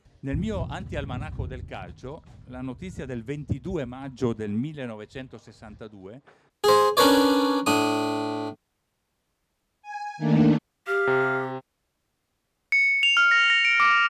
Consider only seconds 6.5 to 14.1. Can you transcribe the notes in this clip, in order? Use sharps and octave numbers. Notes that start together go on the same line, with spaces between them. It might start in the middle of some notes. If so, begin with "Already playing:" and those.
G#4 C5
C#4 D4 A#4 B4 C#5 D5
A2 D4 D#6
G#5
D#3 A3 A#3 D4
G4 F5
C3
C#7
F7
F6
A#6
A#6
D7
D6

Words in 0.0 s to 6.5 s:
Nel mio anti-almanacco del calcio, la notizia del 22 maggio del 1962